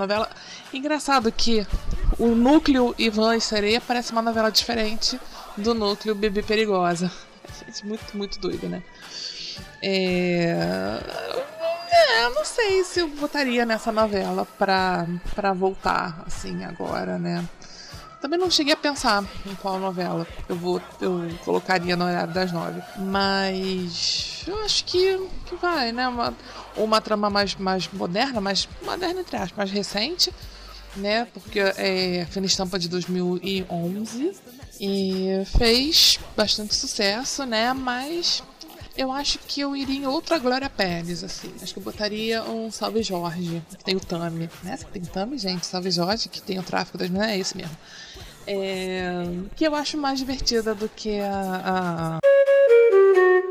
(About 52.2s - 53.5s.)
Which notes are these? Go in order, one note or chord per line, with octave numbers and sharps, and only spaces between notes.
C#5
C#5
A#4
G4
F#4